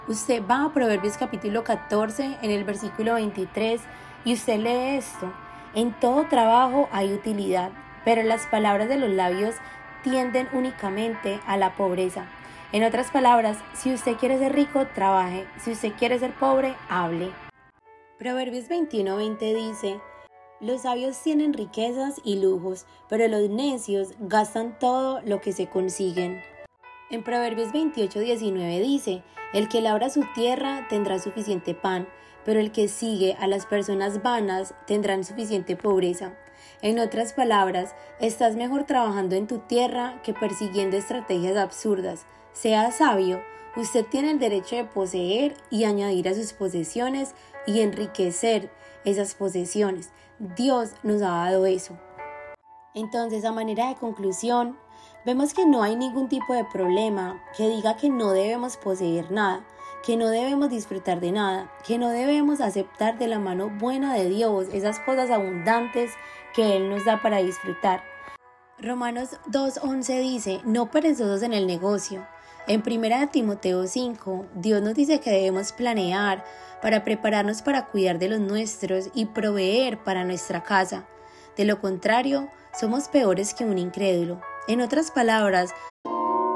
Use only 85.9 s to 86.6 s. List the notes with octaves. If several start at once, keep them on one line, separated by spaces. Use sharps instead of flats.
F3 A#3 D#4 A#5 C6
F#3